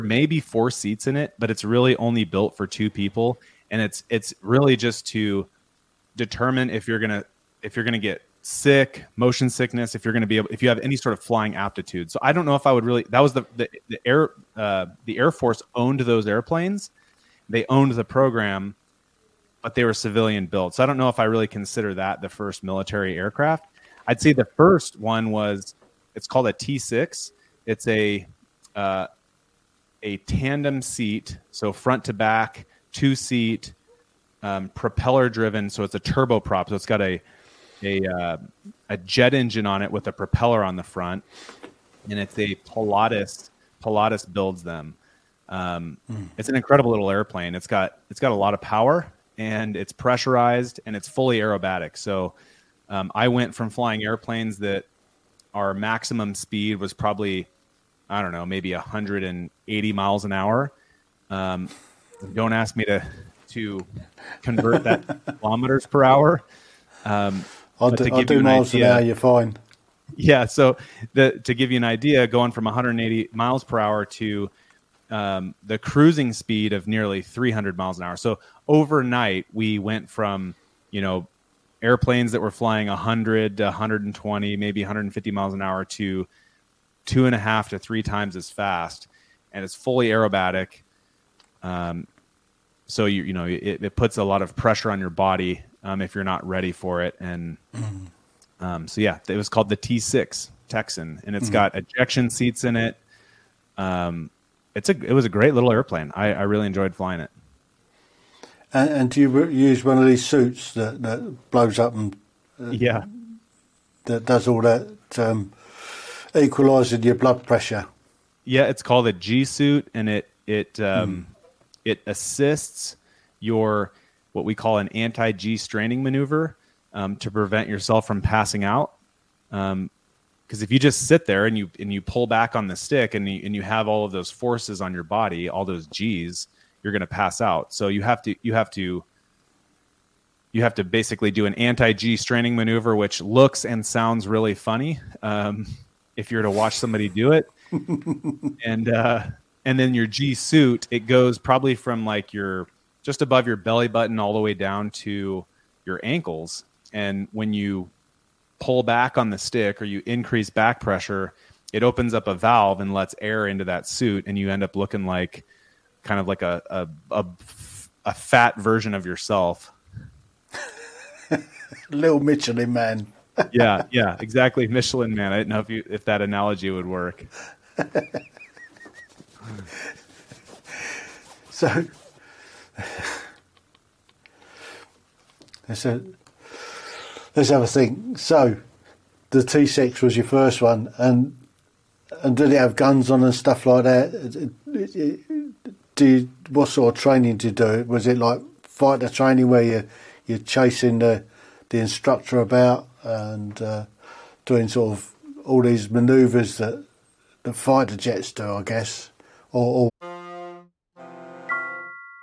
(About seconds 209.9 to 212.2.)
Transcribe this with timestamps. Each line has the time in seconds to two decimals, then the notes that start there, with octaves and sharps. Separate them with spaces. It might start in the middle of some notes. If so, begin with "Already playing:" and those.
210.02 F3
210.96 C3 E3 F3
211.49 C#6 F6 B6